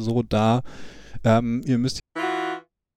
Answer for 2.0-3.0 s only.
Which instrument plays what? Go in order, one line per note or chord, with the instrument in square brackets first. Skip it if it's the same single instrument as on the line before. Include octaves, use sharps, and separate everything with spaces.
[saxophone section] E3
F4
F#4